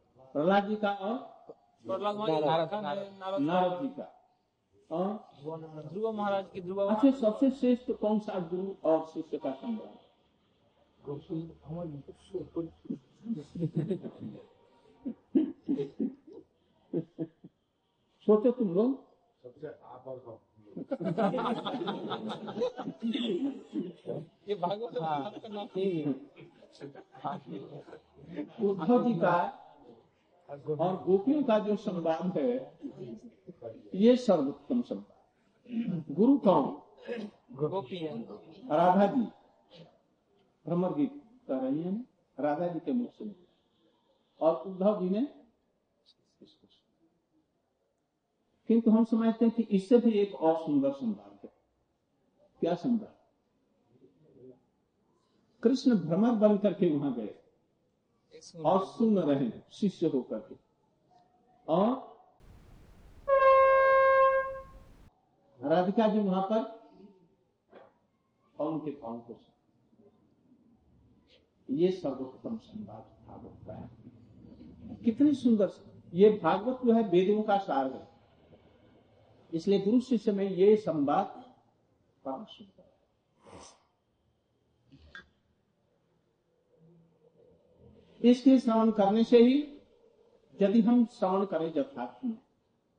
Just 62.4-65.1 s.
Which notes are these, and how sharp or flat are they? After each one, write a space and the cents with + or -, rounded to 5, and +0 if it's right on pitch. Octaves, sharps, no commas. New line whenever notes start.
C5 +40